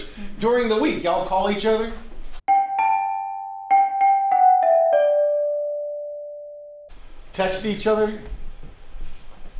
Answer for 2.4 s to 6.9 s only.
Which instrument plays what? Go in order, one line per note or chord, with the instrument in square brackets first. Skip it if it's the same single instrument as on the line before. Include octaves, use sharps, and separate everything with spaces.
[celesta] G5
A5
G5
G5
F#5
E5
D5